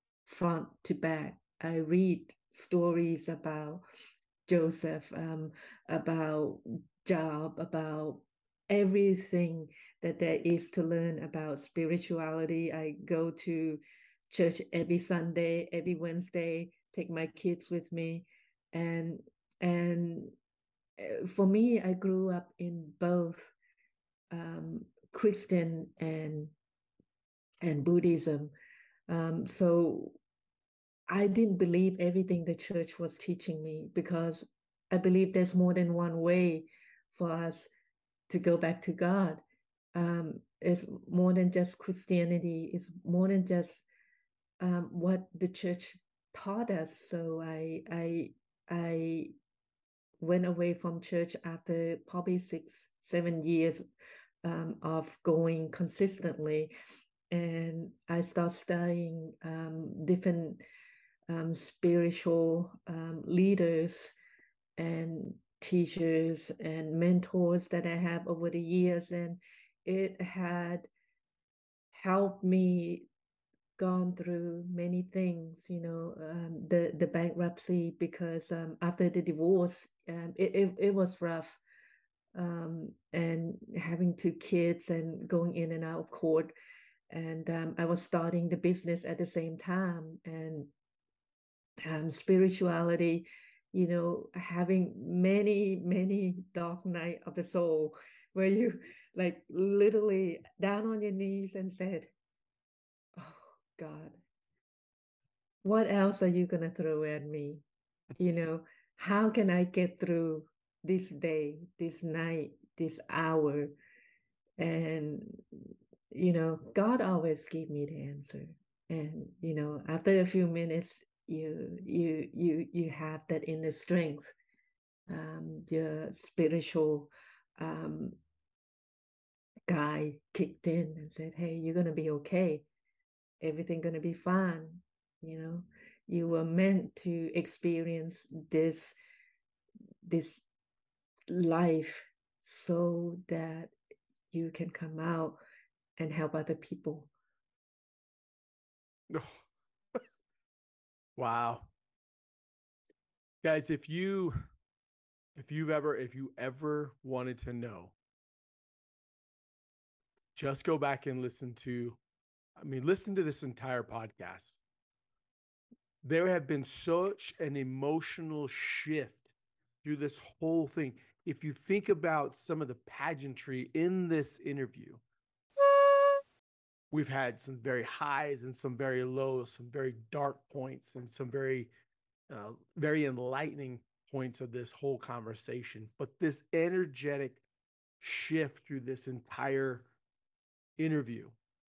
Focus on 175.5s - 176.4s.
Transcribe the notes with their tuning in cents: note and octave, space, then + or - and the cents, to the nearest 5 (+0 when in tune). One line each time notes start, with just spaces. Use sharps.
C#5 +20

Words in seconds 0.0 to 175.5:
front to back. I read stories about Joseph, um, about Job, about everything that there is to learn about spirituality. I go to church every Sunday, every Wednesday, take my kids with me. And and uh, for me, I grew up in both um, Christian and and Buddhism. Um, so I didn't believe everything the church was teaching me because I believe there's more than one way for us to go back to God. Um, it's more than just Christianity. It's more than just um, what the church taught us. So I I I went away from church after probably six seven years um, of going consistently, and I started studying um, different um, spiritual um, leaders and teachers and mentors that I have over the years, and it had helped me gone through many things you know um, the the bankruptcy because um, after the divorce um, it, it, it was rough um, and having two kids and going in and out of court and um, i was starting the business at the same time and um, spirituality you know having many many dark night of the soul where you like literally down on your knees and said oh god what else are you to throw at me? You know how can i get through this day this night this hour? And you know god always gave me the answer. And you know after a few minutes you you you you have that inner strength um your spiritual um guy kicked in and said hey you're going to be okay. Everything going to be fine you know? You were meant to experience this this life so that you can come out and help other people Wow. Guys, if you if you've ever if you ever wanted to know just go back and listen to I mean listen to this entire podcast. There have been such an emotional shift through this whole thing. If you think about some of the pageantry in this interview,